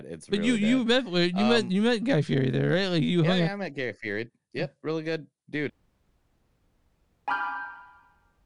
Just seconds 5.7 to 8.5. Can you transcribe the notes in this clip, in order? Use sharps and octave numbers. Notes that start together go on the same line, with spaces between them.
G#5 A#5 B5 D6 F6 G6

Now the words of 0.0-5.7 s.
It's But really you you met you Um, met you met Guy Fieri there, right? Like you yeah, hung yeah. I'm at Gary Fury. Yep, really good dude.